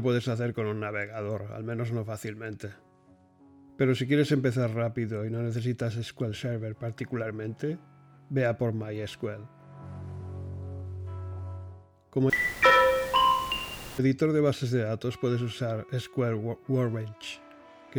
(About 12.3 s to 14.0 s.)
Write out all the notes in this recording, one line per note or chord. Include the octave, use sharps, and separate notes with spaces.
B6
C5 B5 E6 A6 A#6 D7
B5 C6 F#7
F7